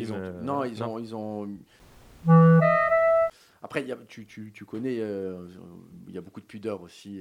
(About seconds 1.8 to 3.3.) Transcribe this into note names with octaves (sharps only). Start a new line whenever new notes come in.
E3
D#5 E5
E5